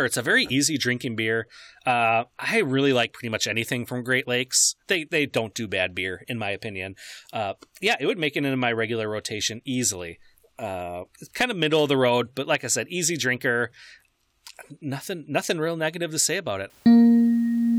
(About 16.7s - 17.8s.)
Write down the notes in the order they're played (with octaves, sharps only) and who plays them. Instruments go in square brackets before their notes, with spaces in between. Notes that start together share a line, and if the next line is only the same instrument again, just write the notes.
[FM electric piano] A#3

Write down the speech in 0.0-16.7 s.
It's a very easy drinking beer. Uh, I really like pretty much anything from Great Lakes. They they don't do bad beer, in my opinion. Uh, yeah, it would make it into my regular rotation easily. Uh, it's kind of middle of the road, but like I said, easy drinker. Nothing nothing real negative to say about it.